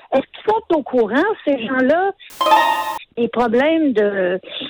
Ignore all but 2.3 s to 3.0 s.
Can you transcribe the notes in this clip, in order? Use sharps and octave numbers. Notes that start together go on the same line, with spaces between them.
C6
D#5
A5
A#5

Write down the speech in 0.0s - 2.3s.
Est-ce qu'ils sont au courant, ces gens-là,